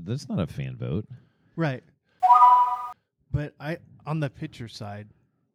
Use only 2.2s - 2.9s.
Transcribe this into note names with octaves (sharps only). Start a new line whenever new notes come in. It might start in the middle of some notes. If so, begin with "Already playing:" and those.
F#5
B5
D#6
B5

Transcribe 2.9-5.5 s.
but I on the pitcher side,